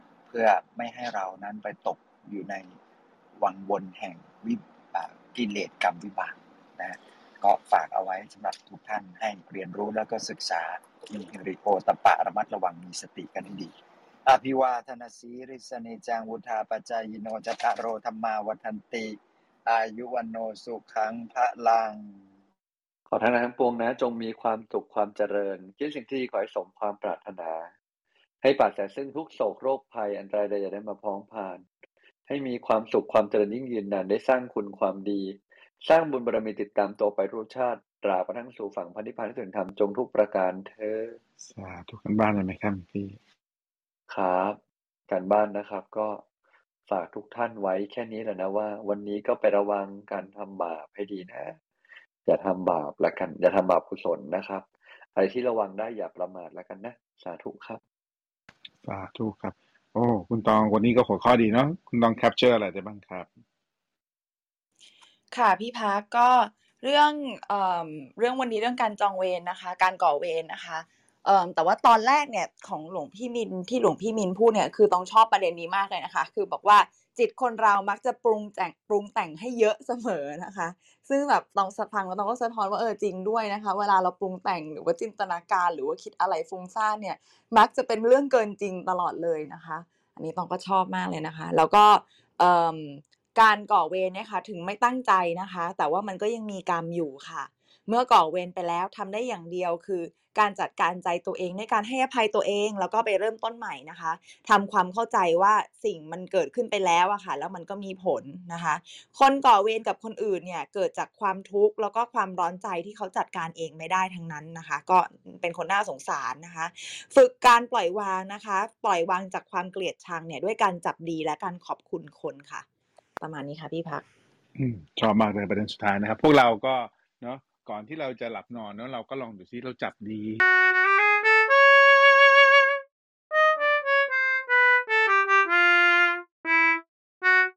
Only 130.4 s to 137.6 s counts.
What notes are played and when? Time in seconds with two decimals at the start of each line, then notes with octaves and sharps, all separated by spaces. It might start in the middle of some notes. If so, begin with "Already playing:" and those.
Already playing: F#4
130.72 F#4
130.85 G4
130.98 G#4
131.24 A4
131.50 C#5
133.33 D#5
133.59 D5
133.84 C#5
134.11 C5
134.49 B4
134.89 A4
135.08 G4
135.27 G4
135.48 F4
136.45 E4
137.24 F#4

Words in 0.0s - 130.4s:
เพื่อไม่ให้เรานั้นไปตกอยู่ในวังวนแห่งวิบากกิเลสกรรมวิบากนะก็ฝากเอาไว้สำหรับทุกท่านให้เรียนรู้แล้วก็ศึกษามีฮิริโอตปะระมัดระวังมีสติกันให้ดีอภิวาทนาสีริสเนจังวุธาปจายโนจตารโรธรรมาวัฒนติอายุวันโนสุขังพระลังขอท่านทั้งปวงนะ จงมีความสุขความเจริญ คิดสิ่งที่ดีขอให้สมความปรารถนาให้ปราศจากซึ่งทุกโศกโรคภัยอันตรายใดอย่าได้มาพ้องผ่านให้มีความสุขความเจริญยิ่งยืนนานได้สร้างคุณความดีสร้างบุญบารมีติดตามตัวไปรูปชาติตราบกระทั่งสู่ฝั่งพันธิพานที่ถึงธรรมจงทุกประการเธอญสาธุกันบ้านเลยไหมครับพี่ครับการบ้านนะครับก็ฝากทุกท่านไว้แค่นี้แหละนะว่า วันนี้ก็ไประวังการทำบาปให้ดีนะอย่าทำบาปละกัน อย่าทำบาปกุศลนะครับอะไรที่ระวังได้อย่าประมาทละกันนะ สาธุครับสาธุครับโอ้คุณตองวันนี้ก็หัวข้อดีเนาะคุณตองแคปเจอร์อะไรได้บ้างครับค่ะพี่พักก็เรื่องเอ่อเรื่องวันนี้เรื่องการจองเวรนะคะ การก่อเวรนะคะเอ่อแต่ว่าตอนแรกเนี่ยของหลวงพี่มินที่หลวงพี่มินพูดเนี่ยคือต้องชอบประเด็นนี้มากเลยนะคะ คือบอกว่าจิตคนเรามักจะปรุงแต่งปรุงแต่งให้เยอะเสมอนะคะซึ่งแบบต้องสะพังแล้วต้องก็สะท้อนว่าเออจริงด้วยนะคะ เวลาเราปรุงแต่งหรือว่าจินตนาการหรือว่าคิดอะไรฟุ้งซ่านเนี่ยมักจะเป็นเรื่องเกินจริงตลอดเลยนะคะอันนี้ต้องก็ชอบมากเลยนะคะ แล้วก็การก่อเวรเนี่ยค่ะถึงไม่ตั้งใจนะคะ แต่ว่ามันก็ยังมีกรรมอยู่ค่ะเมื่อก่อเวรไปแล้วทำได้อย่างเดียวคือการจัดการใจตัวเองในการให้อภัยตัวเอง แล้วก็ไปเริ่มต้นใหม่นะคะทำความเข้าใจว่าสิ่งมันเกิดขึ้นไปแล้วอะค่ะ แล้วมันก็มีผลนะคะคนก่อเวรกับคนอื่นเนี่ยเกิดจากความทุกข์แล้วก็ความร้อนใจที่เขาจัดการเองไม่ได้ทั้งนั้นนะคะ ก็เป็นคนน่าสงสารนะคะฝึกการปล่อยวางนะคะ ปล่อยวางจากความเกลียดชังเนี่ยด้วยการจับดีและการขอบคุณคนค่ะประมาณนี้ค่ะพี่พักชอบมากเลยประเด็นสุดท้ายนะครับ พวกเราก็ก่อนที่เราจะหลับนอนเนาะเราก็ลองดูซิเราจับดี